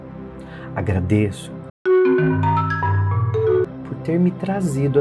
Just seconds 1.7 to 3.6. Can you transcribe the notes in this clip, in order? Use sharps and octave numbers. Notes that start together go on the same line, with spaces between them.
F#4
C4
D#3
G2
A#5
E6
G#6
G2
A#2
A4
F#4